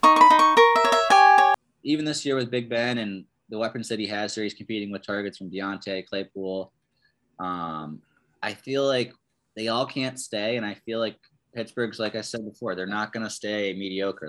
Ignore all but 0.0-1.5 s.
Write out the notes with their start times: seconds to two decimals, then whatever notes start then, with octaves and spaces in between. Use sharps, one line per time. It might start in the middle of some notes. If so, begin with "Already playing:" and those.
0.03 D#4 C#6
0.16 C#6
0.21 B5
0.30 D#4
0.39 C#6
0.57 A#4 C#6
0.76 E5
0.84 C#5
0.92 E5
1.10 G4 G#5
1.38 C#5